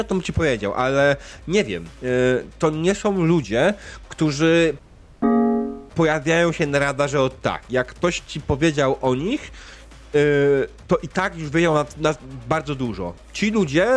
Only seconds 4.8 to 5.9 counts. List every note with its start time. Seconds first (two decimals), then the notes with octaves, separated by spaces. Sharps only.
5.22 A#3 C#4 G#4